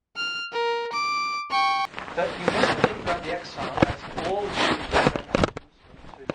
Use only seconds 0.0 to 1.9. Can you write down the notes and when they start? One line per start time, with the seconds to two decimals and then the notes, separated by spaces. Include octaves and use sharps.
0.16 F6
0.52 A#4
0.93 D6
1.50 G5 C#6